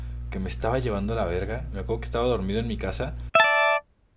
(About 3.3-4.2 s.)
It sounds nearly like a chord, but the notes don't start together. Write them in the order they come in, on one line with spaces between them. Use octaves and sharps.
E5 A5 D5